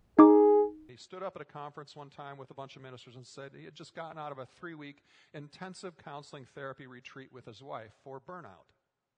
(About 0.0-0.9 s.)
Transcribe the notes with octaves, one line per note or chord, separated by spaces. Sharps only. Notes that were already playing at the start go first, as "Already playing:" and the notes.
D#4 G#4 D6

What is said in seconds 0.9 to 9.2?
He stood up at a conference one time with a bunch of ministers and said he had just gotten out of a three week intensive counseling therapy retreat with his wife for burnout.